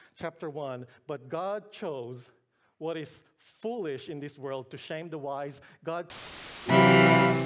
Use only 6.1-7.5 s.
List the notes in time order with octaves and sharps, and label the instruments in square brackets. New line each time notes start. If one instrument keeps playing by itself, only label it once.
[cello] C3 E3 [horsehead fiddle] F#3 F5 [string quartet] G4 E5 B5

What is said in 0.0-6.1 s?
chapter 1, but God chose what is foolish in this world to shame the wise. God